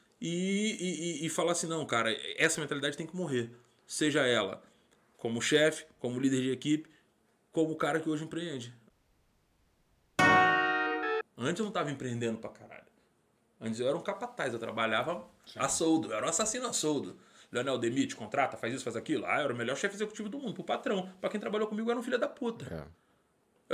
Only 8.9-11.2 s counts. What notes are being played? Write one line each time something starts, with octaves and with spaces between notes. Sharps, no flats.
D#4 F#4 A#4
A4 G#5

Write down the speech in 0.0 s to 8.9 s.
e, e, e falar assim: não, cara, essa mentalidade tem que morrer. Seja ela como chefe, como líder de equipe, como o cara que hoje empreende.